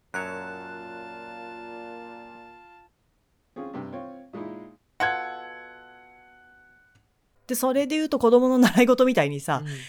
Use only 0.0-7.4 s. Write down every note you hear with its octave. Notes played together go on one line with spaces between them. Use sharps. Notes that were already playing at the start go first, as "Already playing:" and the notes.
F#2 A#2 F#3 F4 C#5 A5 F#6
C4 C#4 F4 G#4
G2 C3 G5
C4 F4 C#5
A#2 G#3 D#4 E4
B2 F4 A4 F#5 G#6